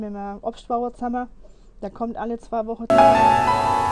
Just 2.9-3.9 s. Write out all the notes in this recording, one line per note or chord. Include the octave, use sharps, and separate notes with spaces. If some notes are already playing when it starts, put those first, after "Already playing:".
Already playing: B2 A3 C#4 E5
G#5
A5
B5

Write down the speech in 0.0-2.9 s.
mit einem Obstbauer zusammen. Der kommt alle zwei Wochen